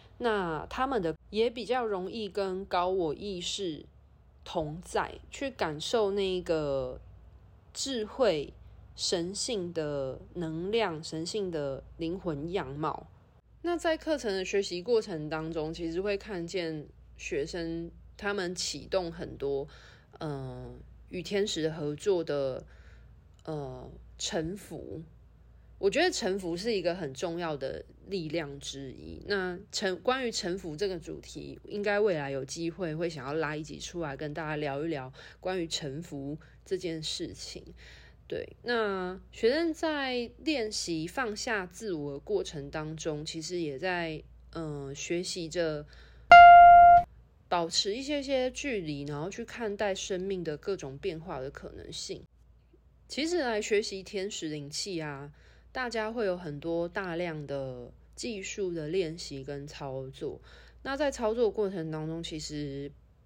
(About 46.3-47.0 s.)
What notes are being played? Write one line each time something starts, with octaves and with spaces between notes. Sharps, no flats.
F5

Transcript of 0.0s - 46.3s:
那他们的也比较容易跟高我意识同在，去感受那个智慧。神性的能量，神性的灵魂样貌。那在课程的学习过程当中，其实会看见学生他们启动很多，嗯、与天使合作的，呃，臣服。我觉得臣服是一个很重要的力量之一。那臣关于臣服这个主题，应该未来有机会会想要拉一集出来跟大家聊一聊关于臣服这件事情。对，那学生在练习放下自我的过程当中，其实也在嗯、呃、学习着